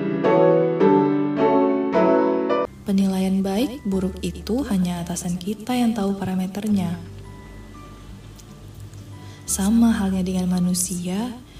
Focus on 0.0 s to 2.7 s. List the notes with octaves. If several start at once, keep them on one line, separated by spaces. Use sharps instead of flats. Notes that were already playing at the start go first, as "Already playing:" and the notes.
Already playing: C#3 E3 G3 D4
E3 B3 F#4 A4 C#5
D3 G3 D4 A4
A3 C#4 F#4 A4
F#3 A3 C#4 E4 B4
B4 D5